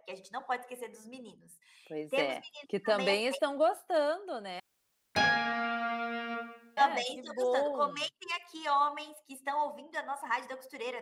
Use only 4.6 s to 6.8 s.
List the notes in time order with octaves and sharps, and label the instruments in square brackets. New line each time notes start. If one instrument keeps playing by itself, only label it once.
[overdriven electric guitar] A#3 [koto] G#5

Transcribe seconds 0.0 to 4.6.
Porque a gente não pode esquecer dos meninos. Pois Temos é, que também, também estão gostando, né?